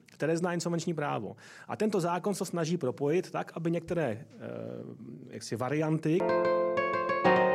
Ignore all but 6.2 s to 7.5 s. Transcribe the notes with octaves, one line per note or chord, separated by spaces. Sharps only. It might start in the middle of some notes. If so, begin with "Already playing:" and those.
Already playing: F3 A3 D#4 F5
C5
C5
C#5
C5
C#5
D#3 F#3 C4 D#4 D#5
D#5